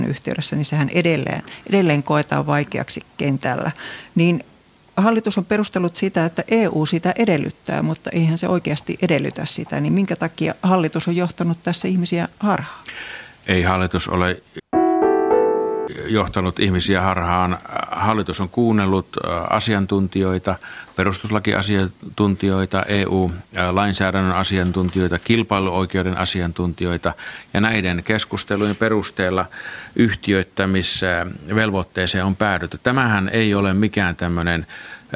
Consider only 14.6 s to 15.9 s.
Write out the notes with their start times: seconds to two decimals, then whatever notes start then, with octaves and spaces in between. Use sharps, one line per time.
14.73 E4 F#4
15.02 G4 A4
15.31 A4 B4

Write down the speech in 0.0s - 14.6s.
yhteydessä, niin sehän edelleen, edelleen koetaan vaikeaksi kentällä. Niin hallitus on perustellut sitä, että EU sitä edellyttää, mutta eihän se oikeasti edellytä sitä. Niin minkä takia hallitus on johtanut tässä ihmisiä harhaan? Ei hallitus ole